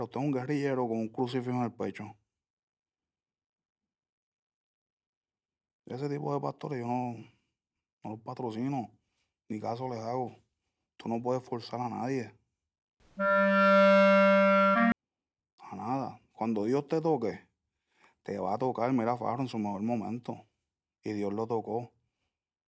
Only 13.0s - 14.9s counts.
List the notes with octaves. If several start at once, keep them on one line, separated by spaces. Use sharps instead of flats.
G3
A#3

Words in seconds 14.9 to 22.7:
A nada. Cuando Dios te toque, te va a tocar. Mira Faro en su mejor momento. Y Dios lo tocó.